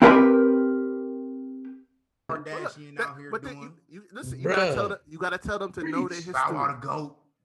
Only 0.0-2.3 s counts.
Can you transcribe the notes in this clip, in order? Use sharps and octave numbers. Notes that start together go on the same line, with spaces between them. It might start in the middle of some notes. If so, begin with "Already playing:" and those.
C4 E4 G4 A#4 B4 B5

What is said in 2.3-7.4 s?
Kardashian But- out here but then doing. you, you listen. You gotta tell Bruh. them. You gotta tell them to know their history. Bow Wow the goat.